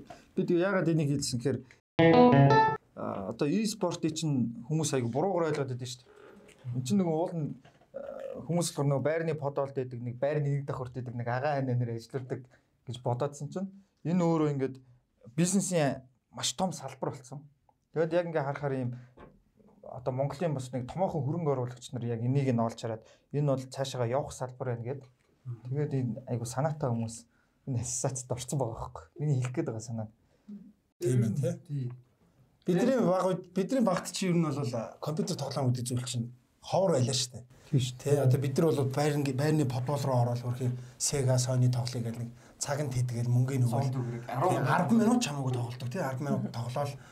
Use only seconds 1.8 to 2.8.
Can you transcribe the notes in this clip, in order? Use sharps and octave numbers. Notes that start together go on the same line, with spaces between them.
E3
B3
C#3
A4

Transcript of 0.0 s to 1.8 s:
Би тэг яагаад энийг хэлсэн гэхээр